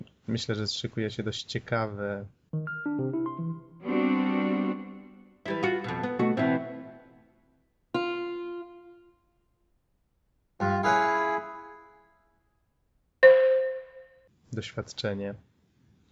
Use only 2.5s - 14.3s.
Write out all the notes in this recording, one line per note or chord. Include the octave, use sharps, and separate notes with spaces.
D#3
F6
D4
C3
E4
C6
E3
G3 B3 C4 D4 F#4
E3 G3 E4
F4 F#4
F2 B2
B3
B2 A3 F#4
B2 E3 C4 E4
F4
G2 F4
C#4 E4 G#4 B4 F5
C5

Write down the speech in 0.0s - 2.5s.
myślę, że szykuje się dość ciekawe